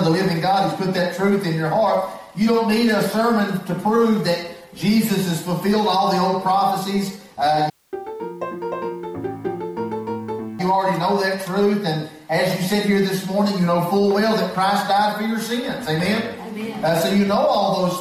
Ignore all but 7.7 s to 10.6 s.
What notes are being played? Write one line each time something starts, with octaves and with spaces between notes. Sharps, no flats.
G4
A4
F3 A#4
C5
F3
A#4
C5
F3 A#4
A4
A1
G4
F3 G4
A4
A2 A#4
A4
A2 A#4
A4
A2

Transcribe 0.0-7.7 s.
of the living God. He's put that truth in your heart. You don't need a sermon to prove that Jesus has fulfilled all the old prophecies. Uh,